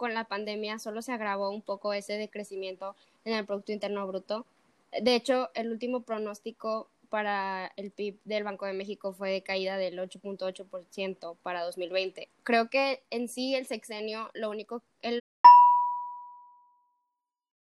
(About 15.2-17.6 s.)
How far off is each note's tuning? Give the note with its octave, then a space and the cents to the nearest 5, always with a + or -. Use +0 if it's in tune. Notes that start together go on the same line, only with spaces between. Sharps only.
B5 -20